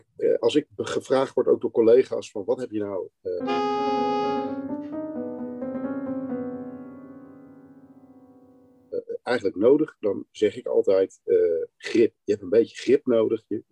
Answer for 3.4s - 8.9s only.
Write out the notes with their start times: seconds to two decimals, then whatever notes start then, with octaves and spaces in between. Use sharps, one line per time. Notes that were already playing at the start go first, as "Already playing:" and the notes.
Already playing: B3 C4
3.48 F4 G#4
3.78 C#4
3.87 C4
3.97 B3
4.06 C4
4.23 C#4
4.36 C4
4.47 C#4
4.69 D4
4.92 D#4
5.15 B3
5.38 B3
5.61 C4
5.75 C4
5.84 C#4
6.06 C4
6.29 B3